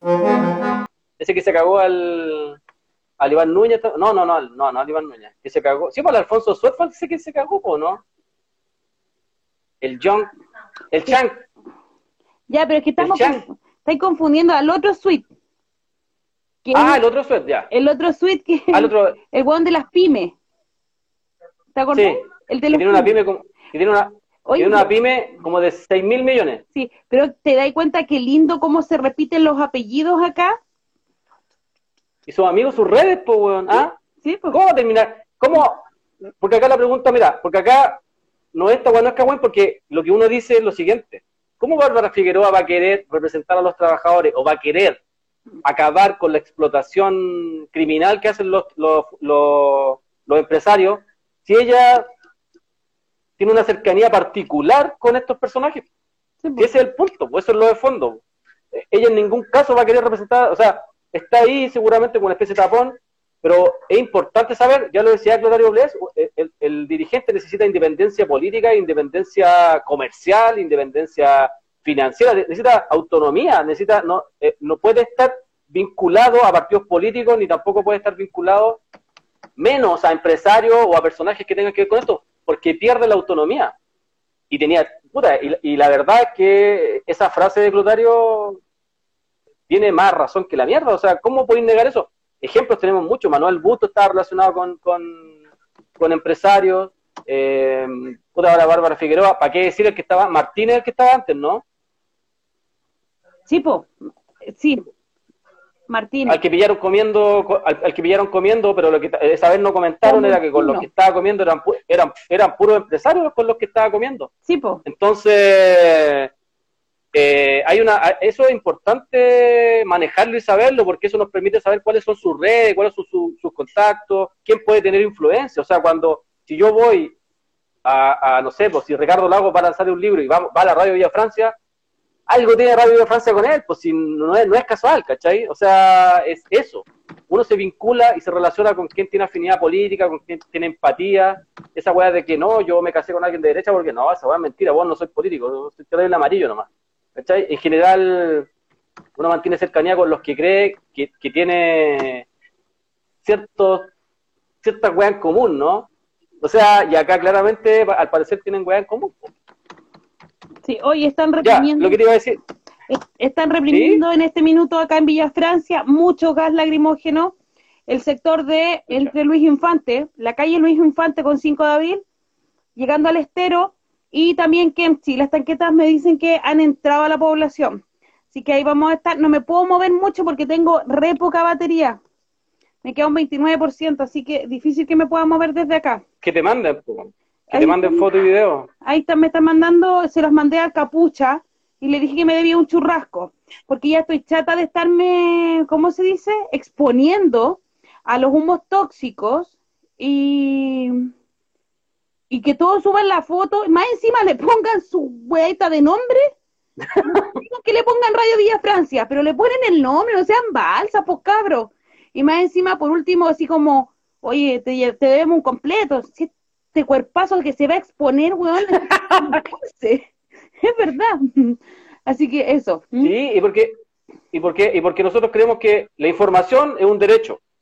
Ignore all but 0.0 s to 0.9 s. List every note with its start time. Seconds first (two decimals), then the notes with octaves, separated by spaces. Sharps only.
0.04 F3
0.22 G#3 B3
0.40 F3
0.59 G#3 B3